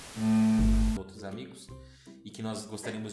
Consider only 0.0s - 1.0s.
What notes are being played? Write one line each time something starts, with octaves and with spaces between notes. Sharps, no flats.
A2
G1